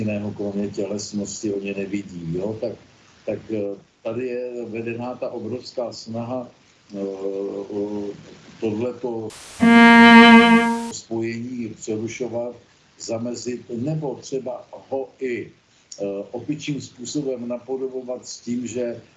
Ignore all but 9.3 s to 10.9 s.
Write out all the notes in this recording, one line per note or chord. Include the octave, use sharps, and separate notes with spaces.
A#3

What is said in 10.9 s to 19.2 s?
spojení přerušovat, zamezit, nebo třeba ho i e, opičím způsobem napodobovat s tím, že,